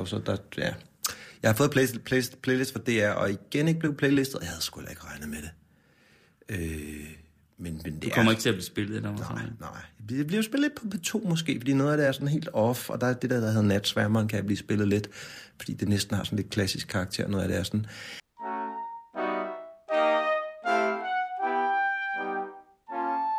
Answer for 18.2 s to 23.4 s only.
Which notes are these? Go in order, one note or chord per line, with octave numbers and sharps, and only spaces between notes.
A3 C#4 F#4 A#5
G3 B3 D#4 F#4 E5
A#3 D#4 G4 D#5
A3 C4 E4 G4 F5
F#5
B3 E4 G4 G5
G3 B3 D#4 G4
A#3 C#4 F4 A5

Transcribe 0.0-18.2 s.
så... Der, ja. Jeg har fået play, play, playlist fra DR, og igen ikke blev playlistet. Jeg havde sgu ikke regnet med det. Øh, men, men det Du er, kommer ikke til at blive spillet der. Nej, nej. Det bliver jo spillet lidt på P2 måske, fordi noget af det er sådan helt off, og der er det der, der hedder natsværmeren, kan blive spillet lidt, fordi det næsten har sådan lidt klassisk karakter, noget af det er sådan.